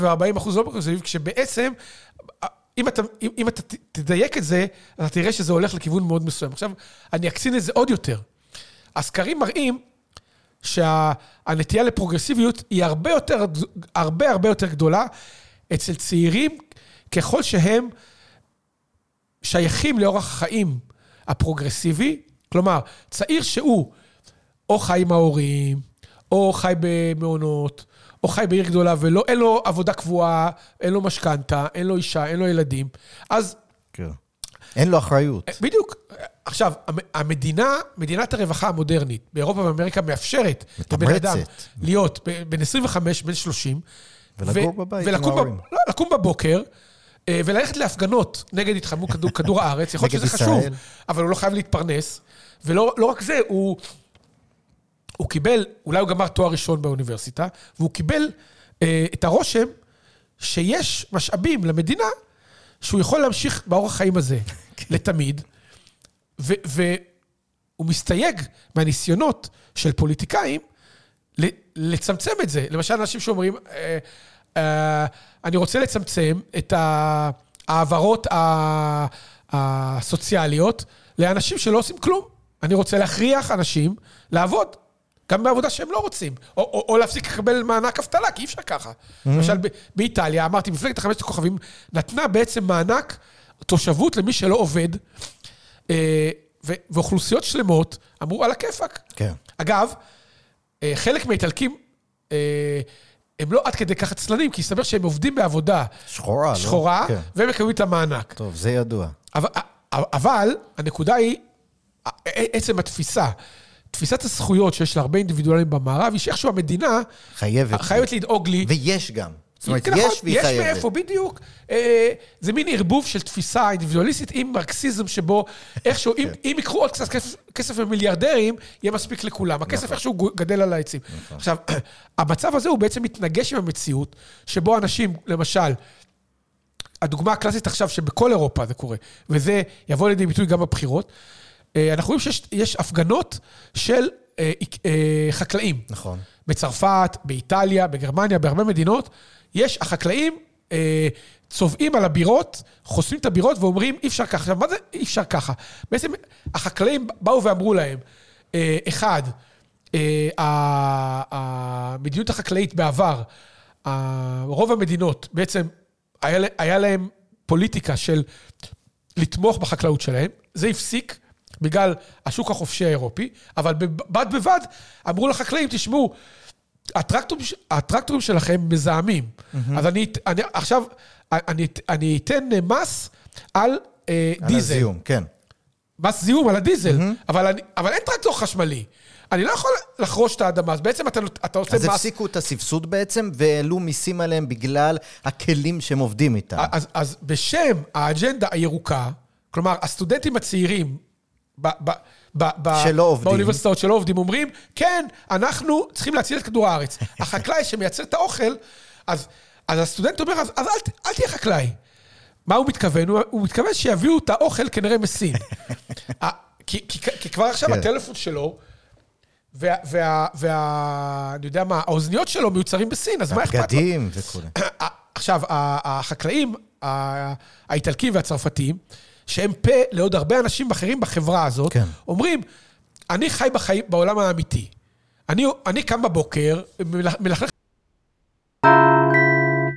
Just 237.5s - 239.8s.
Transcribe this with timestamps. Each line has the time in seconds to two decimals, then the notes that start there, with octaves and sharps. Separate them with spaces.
238.64 C#3 E4 F4 A#5 E6 G6
239.10 G6 B6